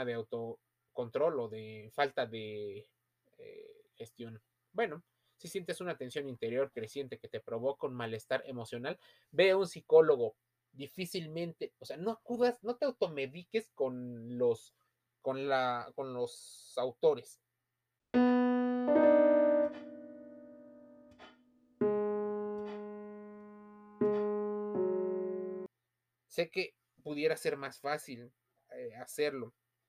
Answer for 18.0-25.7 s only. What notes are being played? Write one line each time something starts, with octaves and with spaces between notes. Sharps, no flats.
B3
D4
D#4
D4
G#3
G#3
F#3